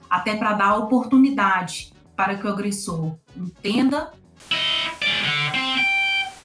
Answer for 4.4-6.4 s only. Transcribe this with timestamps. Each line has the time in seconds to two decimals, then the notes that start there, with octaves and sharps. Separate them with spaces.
4.52 E4 D#5
5.02 G#3 D5
5.24 D3
5.55 C4
5.78 G5